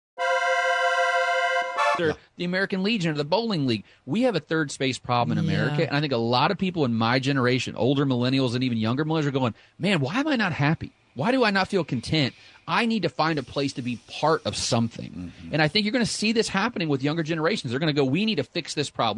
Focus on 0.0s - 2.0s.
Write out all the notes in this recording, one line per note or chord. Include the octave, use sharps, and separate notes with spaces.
C5 F5 B5
D5 F5 A5 C#6 D6 E6